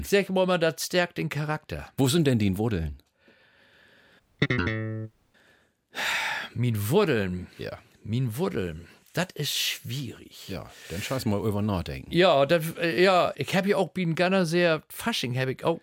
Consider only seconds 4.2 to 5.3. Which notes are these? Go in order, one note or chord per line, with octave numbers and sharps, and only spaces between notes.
C#3
B2
F2
A2